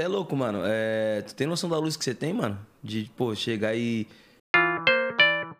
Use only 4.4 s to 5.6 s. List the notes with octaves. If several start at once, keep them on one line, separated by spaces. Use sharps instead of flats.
E3 F4
A#3 C5
E3 D5